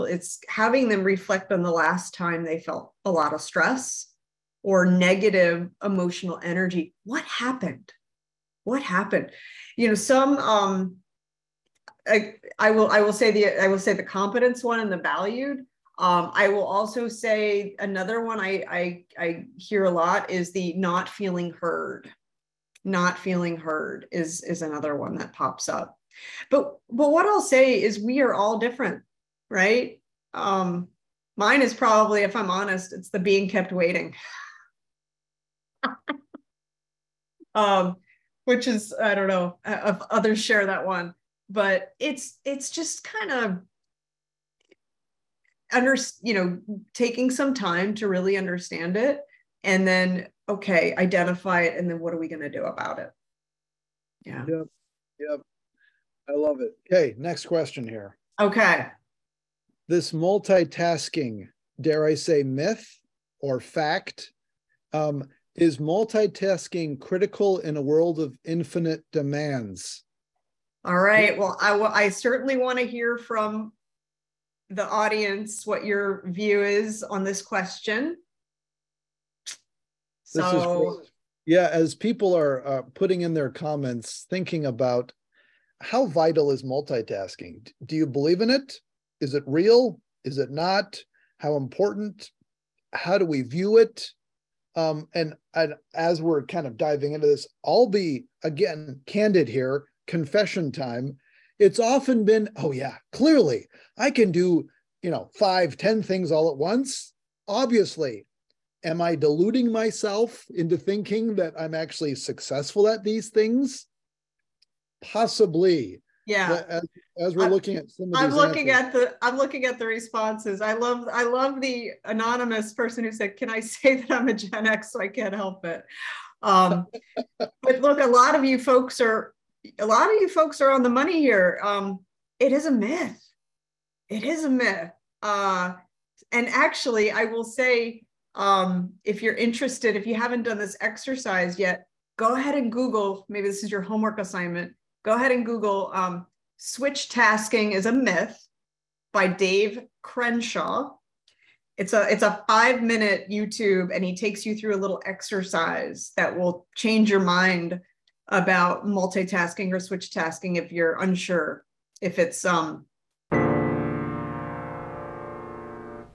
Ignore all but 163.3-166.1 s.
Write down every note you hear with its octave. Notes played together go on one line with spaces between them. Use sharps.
E2 A#2 D3 C5 B6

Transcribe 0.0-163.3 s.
It's having them reflect on the last time they felt a lot of stress or negative emotional energy. What happened? What happened? You know, some um I, I will I will say the I will say the competence one and the valued. Um, I will also say another one I, I I hear a lot is the not feeling heard. Not feeling heard is is another one that pops up. But but what i'll say is we are all different right? Um mine is probably if i'm honest it's the being kept waiting. Um which is i don't know if others share that one. But it's it's just kind of under you know taking some time to really understand it and then okay, identify it, and then what are we going to do about it? Yeah. Yep. Yep. I love it. Okay, next question here. Okay. This multitasking, dare I say, myth or fact, um, is multitasking critical in a world of infinite demands? All right. Well, I, I certainly want to hear from the audience what your view is on this question. This so, is yeah, as people are uh, putting in their comments, thinking about how vital is multitasking? Do you believe in it? Is it real? Is it not? How important? How do we view it? Um, and, and as we're kind of diving into this, I'll be again candid here, confession time. It's often been, oh yeah, clearly I can do, you know, five, ten things all at once. Obviously, am I deluding myself into thinking that I'm actually successful at these things? Possibly. Yeah. As, as we're looking at some of I'm looking answers. at the I'm looking at the responses. I love I love the anonymous person who said, "Can I say that I'm a Gen X so I can't help it?" Um, but look, a lot of you folks are a lot of you folks are on the money here. Um, it is a myth. It is a myth. Uh, and actually, I will say um, if you're interested, if you haven't done this exercise yet, go ahead and Google. Maybe this is your homework assignment. Go ahead and Google um, switch tasking is a myth by Dave Crenshaw. It's a it's a five minute YouTube, and he takes you through a little exercise that will change your mind about multitasking or switch tasking if you're unsure if it's um